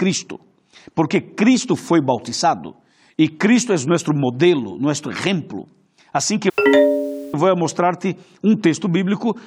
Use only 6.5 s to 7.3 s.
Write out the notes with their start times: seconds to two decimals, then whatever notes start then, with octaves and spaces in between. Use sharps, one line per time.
6.58 G#4
6.66 C#4
6.73 D5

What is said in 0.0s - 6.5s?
Cristo. Porque Cristo foi bautizado e Cristo é nosso modelo, nosso exemplo. Assim que